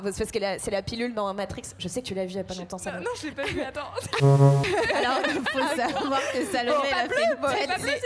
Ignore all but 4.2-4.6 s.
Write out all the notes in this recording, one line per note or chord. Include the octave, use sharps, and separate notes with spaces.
C#3
C#3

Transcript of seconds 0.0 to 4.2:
Parce que la- c'est la pilule dans Matrix. Je sais que tu l'as vu il y a pas longtemps, Salomé. Non, je l'ai pas vu, attends.